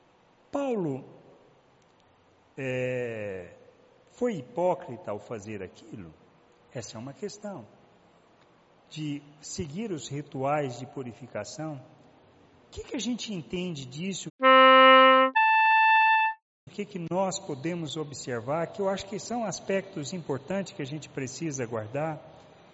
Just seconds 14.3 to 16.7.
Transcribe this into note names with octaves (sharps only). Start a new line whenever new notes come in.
C4
A5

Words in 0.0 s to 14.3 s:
Paulo é, foi hipócrita ao fazer aquilo? Essa é uma questão. De seguir os rituais de purificação, que, que a gente entende disso?